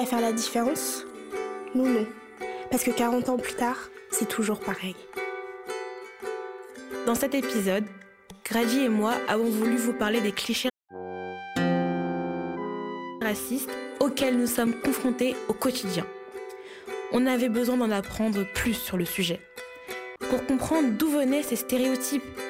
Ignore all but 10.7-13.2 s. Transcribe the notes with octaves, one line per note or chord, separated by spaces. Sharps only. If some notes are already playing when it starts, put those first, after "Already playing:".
F#2 G5
E2 F3 C4
G#3 B5